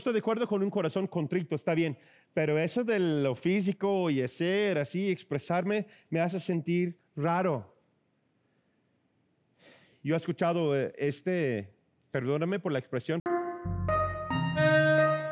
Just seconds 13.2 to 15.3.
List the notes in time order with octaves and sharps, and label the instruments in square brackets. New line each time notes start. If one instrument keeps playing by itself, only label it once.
[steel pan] F4
[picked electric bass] F#1 F3
[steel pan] D#5
[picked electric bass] C3 E3 C4 [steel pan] A#5
[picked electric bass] D3 [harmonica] D#4
[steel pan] D#5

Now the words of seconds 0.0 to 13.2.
estoy de acuerdo con un corazón contrito, está bien, pero eso de lo físico y ser así, expresarme, me hace sentir raro. Yo he escuchado eh, este, perdóname por la expresión,